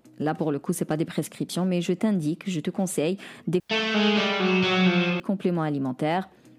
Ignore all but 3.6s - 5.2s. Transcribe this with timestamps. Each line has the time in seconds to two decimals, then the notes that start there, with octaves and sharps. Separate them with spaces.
3.71 A3
3.94 G#3
4.17 G3
4.40 F#3
4.63 F#3
4.86 F3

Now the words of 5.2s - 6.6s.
compléments alimentaires